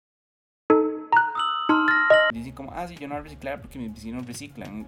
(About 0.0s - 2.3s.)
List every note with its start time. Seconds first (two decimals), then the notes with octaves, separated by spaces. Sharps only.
0.70 D#4 A4
1.12 A#5 F#6
1.35 D#6 E6 F#7
1.69 D#4 A5 C6 F6
1.88 F6 A6 A#6
2.10 D#5 F6 A#6 F#7